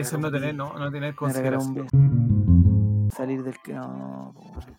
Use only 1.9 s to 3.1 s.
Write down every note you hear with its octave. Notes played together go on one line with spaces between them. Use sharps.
C#3
A#2
G#2
F2
G#2